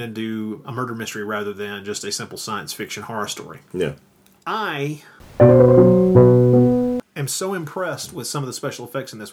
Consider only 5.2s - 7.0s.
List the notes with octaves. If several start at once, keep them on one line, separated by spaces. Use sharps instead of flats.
B2 D5
C5
B4
C5
F#3
B2 B4
B3